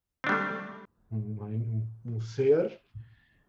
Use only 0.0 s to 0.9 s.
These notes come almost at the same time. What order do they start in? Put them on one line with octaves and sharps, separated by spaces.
C4 D4 G3 A3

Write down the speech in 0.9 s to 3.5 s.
um, um, um ser